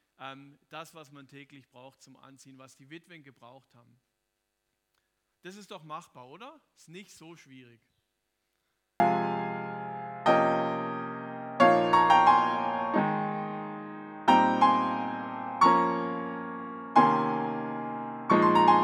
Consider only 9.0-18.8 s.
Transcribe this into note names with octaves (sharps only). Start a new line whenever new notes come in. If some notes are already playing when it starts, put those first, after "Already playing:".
Already playing: C3 F3 G#3 F5 G#5
C3 F3 A#3 C#4 D#5 G5
A#2 F3 A#3 D#4 C#5 F5
A#5 C#6
G5 A#5
G#5 C6
D#3 G#3 D#4
A#2 G3 C4 D#4 G5 A#5
G#5 C6
F3 A#3 C#4 A#5 C#6
C3 D#3 A#3 C#4 G#5 C6
A#2 F3 G#3 D#4 C#6
C6
A#5
G#5 C6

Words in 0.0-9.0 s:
ähm, das, was man täglich braucht zum Anziehen, was die Witwen gebraucht haben. Das ist doch machbar, oder? Ist nicht so schwierig.